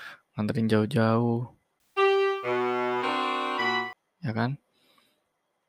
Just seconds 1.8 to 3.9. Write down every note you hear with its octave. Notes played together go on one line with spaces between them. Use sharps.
G4
B2
C4 D4 F#4 A#4
A#2 F#4 B5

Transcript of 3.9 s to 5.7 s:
Ya kan?